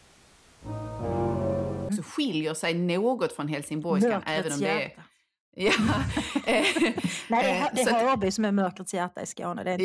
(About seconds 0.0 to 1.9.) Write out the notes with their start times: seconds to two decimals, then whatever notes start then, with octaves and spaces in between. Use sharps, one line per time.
0.63 A1 D#4
0.99 F#1 A#2 G3
1.36 G#2 E4 C#5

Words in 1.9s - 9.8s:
också skiljer sig något från helsingborgskan. Även om det är... Ja, Nej, det eh, är, det är Hörby som är mörkrets hjärta i Skåne, det är inte